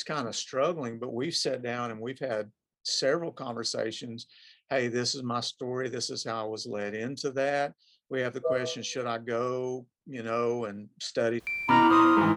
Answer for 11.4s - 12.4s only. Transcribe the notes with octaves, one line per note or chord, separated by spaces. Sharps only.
D7
B2 E4 A#5 B5 D6 F6
C5 C6 D#6 F6
G#2 E3